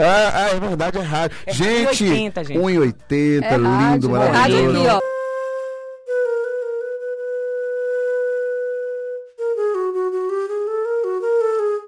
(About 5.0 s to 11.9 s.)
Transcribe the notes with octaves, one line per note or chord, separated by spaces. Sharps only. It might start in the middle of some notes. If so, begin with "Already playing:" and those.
Already playing: C5
B4
A#4
B4
A#4
B4
B4
B4
A#4
G#4
F#4
F#4
F#4
G4
G#4
A4
A#4
F#4
A#4
A4
G#4